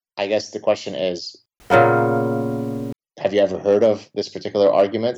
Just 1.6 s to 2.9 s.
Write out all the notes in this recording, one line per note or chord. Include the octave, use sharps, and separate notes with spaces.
A#2 C#3 A#3 B3